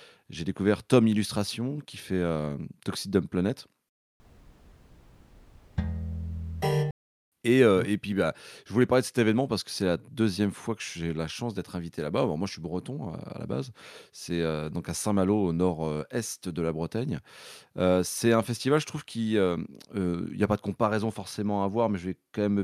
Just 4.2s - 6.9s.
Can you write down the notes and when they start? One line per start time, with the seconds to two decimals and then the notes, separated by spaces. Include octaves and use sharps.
5.78 E2 G#3
6.62 D3 D#3 G3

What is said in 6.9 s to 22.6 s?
Et, euh, et, puis, bah, je voulais parler de cet événement parce que c'est la deuxième fois que j'ai la chance d'être invité là-bas. moi, je suis breton à, la base. C'est euh, donc à Saint-Malo, au nord-est de la Bretagne. c'est un festival, je trouve, qui. Il n'y a pas de comparaison forcément à voir, mais je vais quand même me